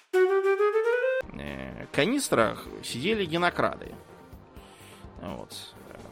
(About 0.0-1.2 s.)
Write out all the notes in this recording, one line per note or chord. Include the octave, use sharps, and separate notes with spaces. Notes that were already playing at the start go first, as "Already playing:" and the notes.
F#4
G4
G4
G#4
A4
A#4
B4
C5